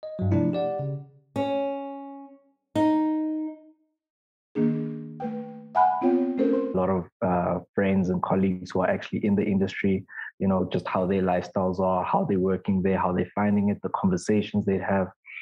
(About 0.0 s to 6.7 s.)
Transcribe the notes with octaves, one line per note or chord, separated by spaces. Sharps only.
D#5
G2 F#3
C3 F3 A3 D4 E4
G4 D5 F#5
C#3
C#4
D#4
D#3 A#3 D4 G#4
A3 B4 G5
E5 F#5 G#5 B5 F#6
B3 C4 F4 C#5 G5
A3 C4 C#4 A4 A#4 C5
C5 C6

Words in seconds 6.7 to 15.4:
lot of uh, friends and colleagues who are actually in the industry, you know, just how their lifestyles are, how they're working there, how they're finding it, the conversations they have.